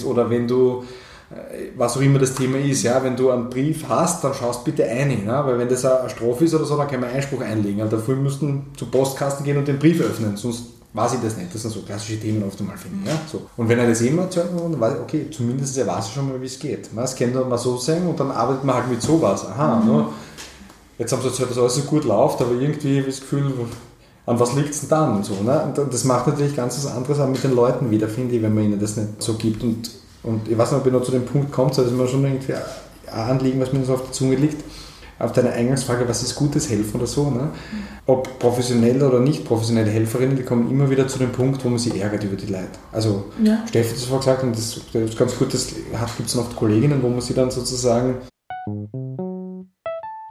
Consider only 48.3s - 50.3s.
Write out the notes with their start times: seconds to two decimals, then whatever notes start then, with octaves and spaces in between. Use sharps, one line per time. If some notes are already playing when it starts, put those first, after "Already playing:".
48.50 F#5
48.67 G#2
48.94 C3
49.19 F#3
49.86 E5
50.03 A5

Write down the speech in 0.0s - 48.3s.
oder wenn du was auch immer das Thema ist, ja, wenn du einen Brief hast, dann schaust bitte ein, ne? weil wenn das eine Strophe ist oder so, dann kann man Einspruch einlegen. Also dafür müssten zu Postkasten gehen und den Brief öffnen, sonst weiß ich das nicht. Das sind so klassische Themen oft einmal, finde ich. Ja? So. Und wenn er das immer erzählt, dann weiß ich, okay, zumindest er weiß schon mal, wie es geht. Das kann dann mal so sein und dann arbeitet man halt mit sowas. Aha, mhm. ne? jetzt haben sie erzählt, dass alles so gut läuft, aber irgendwie habe ich das Gefühl, an was liegt es denn dann? Und, so, ne? und das macht natürlich ganz was anderes auch mit den Leuten wieder, finde ich, wenn man ihnen das nicht so gibt. Und und ich weiß nicht, ob ihr noch zu dem Punkt kommt, das ist mir schon irgendwie ein Anliegen, was mir so auf der Zunge liegt. Auf deine Eingangsfrage, was ist gutes Helfen oder so. Ne? Ob professionelle oder nicht professionelle Helferinnen, die kommen immer wieder zu dem Punkt, wo man sich ärgert über die Leute. Also ja. Steffi hat es vorher gesagt und das, das ist ganz gut, das gibt es noch Kolleginnen, wo man sie dann sozusagen